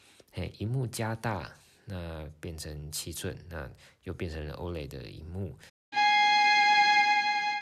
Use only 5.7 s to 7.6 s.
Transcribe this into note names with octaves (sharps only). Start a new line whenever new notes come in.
G#5 C7